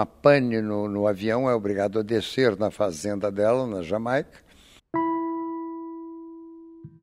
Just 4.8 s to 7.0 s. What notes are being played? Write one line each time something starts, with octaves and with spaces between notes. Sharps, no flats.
E4 B5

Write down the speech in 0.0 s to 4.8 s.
pane no, no avião, é obrigado a descer na fazenda dela, na Jamaica,